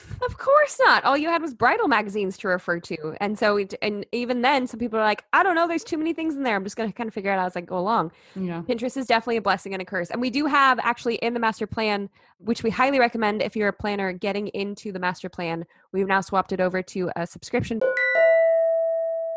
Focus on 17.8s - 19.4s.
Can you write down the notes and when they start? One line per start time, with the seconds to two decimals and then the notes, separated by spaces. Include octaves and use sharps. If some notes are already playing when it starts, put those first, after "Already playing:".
17.81 C5
17.97 B6
18.15 E5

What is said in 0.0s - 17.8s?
Of course not. All you had was bridal magazines to refer to. And so, it, and even then, some people are like, I don't know, there's too many things in there. I'm just going to kind of figure it out as I go along. Yeah. Pinterest is definitely a blessing and a curse. And we do have actually in the master plan, which we highly recommend if you're a planner getting into the master plan, we've now swapped it over to a subscription